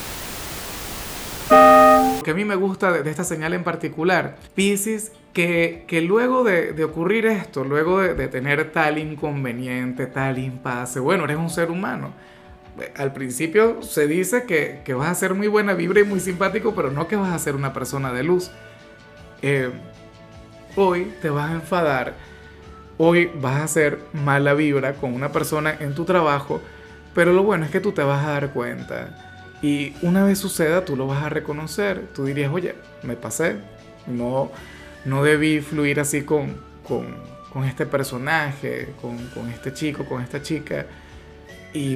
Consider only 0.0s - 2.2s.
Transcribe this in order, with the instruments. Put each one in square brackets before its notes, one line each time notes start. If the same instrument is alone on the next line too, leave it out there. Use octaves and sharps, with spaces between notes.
[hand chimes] C4 A4 G5 [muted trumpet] D#5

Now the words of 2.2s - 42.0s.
que a mí me gusta de, de esta señal en particular. Pisces, que, que luego de, de, ocurrir esto, luego de, de, tener tal inconveniente, tal impasse, bueno, eres un ser humano. Al principio se dice que, que vas a ser muy buena vibra y muy simpático, pero no que vas a ser una persona de luz. Eh, hoy te vas a enfadar, hoy vas a ser mala vibra con una persona en tu trabajo, pero lo bueno es que tú te vas a dar cuenta y una vez suceda, tú lo vas a reconocer. Tú dirías, oye, me pasé. No, no debí fluir así con, con, con este personaje, con, con, este chico, con esta chica. Y